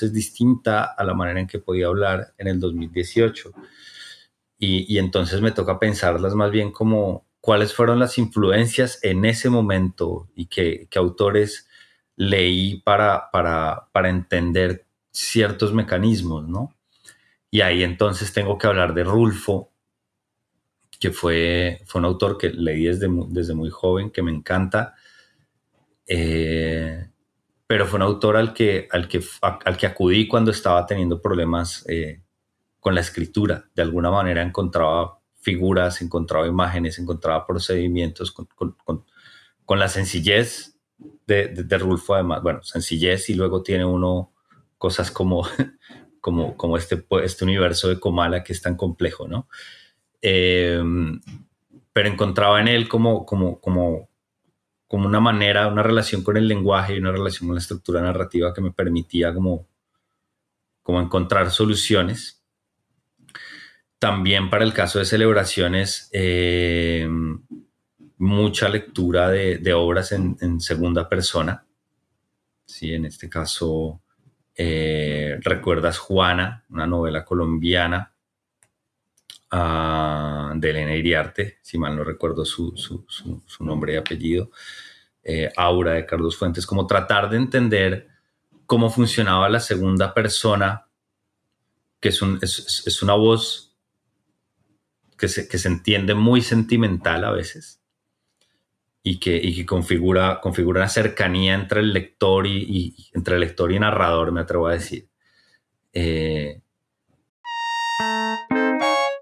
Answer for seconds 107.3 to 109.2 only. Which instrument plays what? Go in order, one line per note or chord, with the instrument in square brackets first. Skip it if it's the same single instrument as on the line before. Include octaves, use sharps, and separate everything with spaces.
[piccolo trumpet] A#5
[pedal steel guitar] A3
[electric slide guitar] C4 C5 [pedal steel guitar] D#4 [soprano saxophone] A4
[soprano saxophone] C#5 [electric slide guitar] F5 G#5 [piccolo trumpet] C#6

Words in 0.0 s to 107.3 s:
es distinta a la manera en que podía hablar en el 2018. Y, y entonces me toca pensarlas más bien como cuáles fueron las influencias en ese momento y qué, autores leí para, para, para entender ciertos mecanismos, ¿no? Y ahí entonces tengo que hablar de Rulfo, que fue, fue un autor que leí desde, desde muy joven, que me encanta, eh, pero fue un autor al que, al, que, al que acudí cuando estaba teniendo problemas eh, con la escritura. De alguna manera encontraba figuras, encontraba imágenes, encontraba procedimientos con, con, con la sencillez de, de, Rulfo, además, bueno, sencillez y luego tiene uno cosas como, como, como este, este universo de Comala que es tan complejo, ¿no? Em, pero encontraba en él como, como, como, como una manera, una relación con el lenguaje y una relación con la estructura narrativa que me permitía como, como encontrar soluciones. También para el caso de celebraciones, eh, mucha lectura de, obras en, segunda persona. Sí, en este caso, eh, recuerdas Juana, una novela colombiana ah, de Elena Iriarte, si mal no recuerdo su, nombre y apellido, eh, Aura de Carlos Fuentes, como tratar de entender cómo funcionaba la segunda persona, que es, es una voz que se, que se entiende muy sentimental a veces y que, y que configura, configura una cercanía entre el lector y, entre el lector y narrador, me atrevo a decir. Eh,